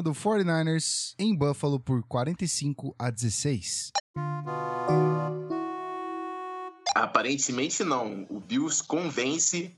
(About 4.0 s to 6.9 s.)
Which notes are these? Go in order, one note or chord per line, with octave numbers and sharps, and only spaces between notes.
D3 F4
B2 B3 F4
D#3 F#4 D5
E4 F#4